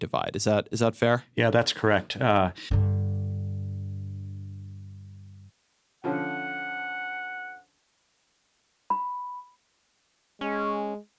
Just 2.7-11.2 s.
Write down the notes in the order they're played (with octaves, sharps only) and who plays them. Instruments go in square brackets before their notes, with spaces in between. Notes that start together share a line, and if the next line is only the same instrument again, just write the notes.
[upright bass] G2 D3
[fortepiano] D3 F3 C#4 [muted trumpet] F#5
[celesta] B5
[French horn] G#3 [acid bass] C#4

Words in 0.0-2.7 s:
divide. Is that is that fair? Yeah, that's correct. Uh,